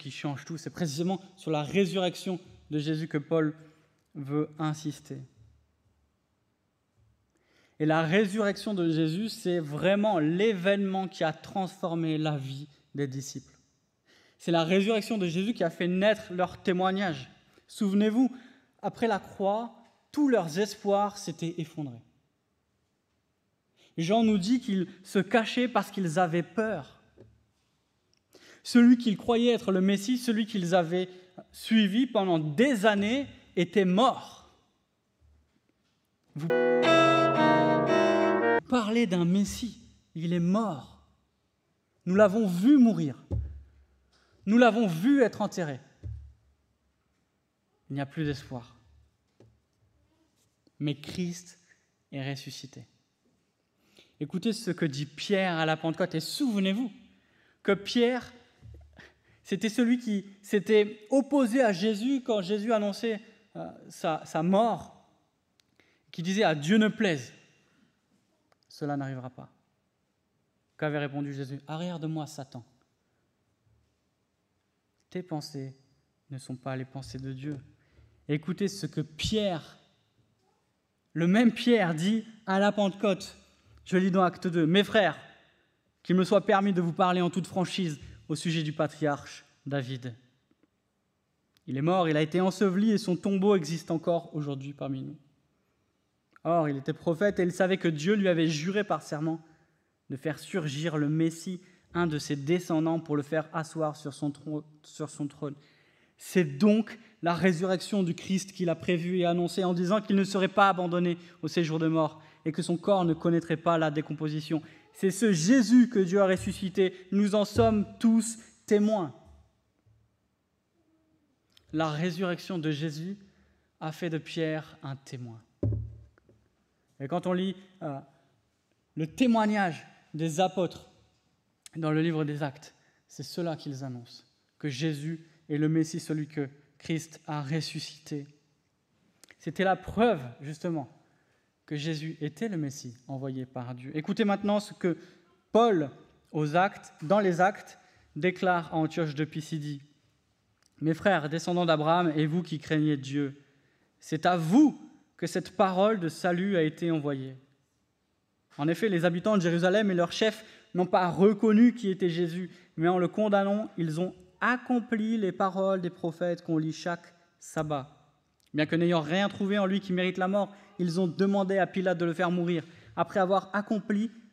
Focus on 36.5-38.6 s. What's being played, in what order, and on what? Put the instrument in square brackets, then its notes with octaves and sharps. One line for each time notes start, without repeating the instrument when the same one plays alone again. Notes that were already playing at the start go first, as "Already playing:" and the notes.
Already playing: [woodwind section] E3 B3 F#4 B4
[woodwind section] D#2 C#3 F#3 A#3 [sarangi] E4
[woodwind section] D#2 C#3 E3 A#3 [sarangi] D#4
[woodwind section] A#2 G#3 D#4 F#4 [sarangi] E4
[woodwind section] A#2 A#3 D#4 A#4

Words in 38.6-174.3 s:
parlez d'un Messie, il est mort. Nous l'avons vu mourir. Nous l'avons vu être enterré. Il n'y a plus d'espoir. Mais Christ est ressuscité. Écoutez ce que dit Pierre à la Pentecôte et souvenez-vous que Pierre, c'était celui qui s'était opposé à Jésus quand Jésus annonçait euh, sa, sa mort, qui disait à Dieu ne plaise, cela n'arrivera pas. Qu'avait répondu Jésus Arrière de moi, Satan. Tes pensées ne sont pas les pensées de Dieu. Écoutez ce que Pierre, le même Pierre, dit à la Pentecôte. Je lis dans Acte 2. Mes frères, qu'il me soit permis de vous parler en toute franchise au sujet du patriarche David. Il est mort, il a été enseveli et son tombeau existe encore aujourd'hui parmi nous. Or, il était prophète et il savait que Dieu lui avait juré par serment de faire surgir le Messie, un de ses descendants, pour le faire asseoir sur son, trône. C'est donc la résurrection du Christ qu'il a prévue et annoncée en disant qu'il ne serait pas abandonné au séjour de mort et que son corps ne connaîtrait pas la décomposition. C'est ce Jésus que Dieu a ressuscité. Nous en sommes tous témoins. La résurrection de Jésus a fait de Pierre un témoin. Et quand on lit euh, le témoignage des apôtres dans le livre des actes, c'est cela qu'ils annoncent, que Jésus est le Messie, celui que Christ a ressuscité. C'était la preuve, justement, que Jésus était le Messie envoyé par Dieu. Écoutez maintenant ce que Paul, aux actes, dans les actes, déclare à Antioche de Pisidie. Mes frères, descendants d'Abraham, et vous qui craignez Dieu, c'est à vous que cette parole de salut a été envoyée. En effet, les habitants de Jérusalem et leurs chefs n'ont pas reconnu qui était Jésus, mais en le condamnant, ils ont accompli les paroles des prophètes qu'on lit chaque sabbat. Bien que n'ayant rien trouvé en lui qui mérite la mort, ils ont demandé à Pilate de le faire mourir, après avoir accompli